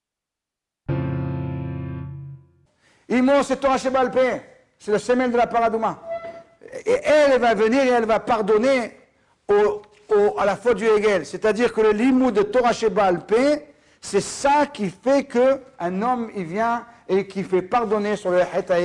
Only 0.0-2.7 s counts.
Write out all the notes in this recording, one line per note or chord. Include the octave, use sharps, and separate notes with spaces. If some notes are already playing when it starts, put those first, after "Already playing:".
F2 A2 C#3 F3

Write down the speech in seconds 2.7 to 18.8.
Imo, c'est Torah Shebalpe. C'est le semaine de la paradouma. Et elle, va venir et elle va pardonner au, à la faute du Hegel. C'est-à-dire que le limou de Torah Shebalpe, c'est ça qui fait qu'un homme, il vient et qui fait pardonner sur le Chet